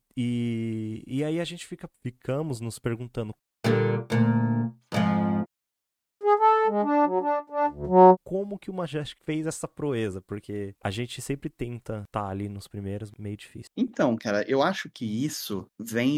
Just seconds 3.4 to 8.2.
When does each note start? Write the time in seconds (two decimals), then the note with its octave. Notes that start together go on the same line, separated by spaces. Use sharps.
3.64 A#2 D3 G3
4.10 D2 A#2
4.92 F2 G#2 F3
6.23 G#4
6.39 A4
6.67 G#3
6.82 D4
7.04 F#3
7.20 D4
7.50 D4
7.69 D2
7.87 F#3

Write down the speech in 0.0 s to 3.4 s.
E, e aí a gente fica, ficamos nos perguntando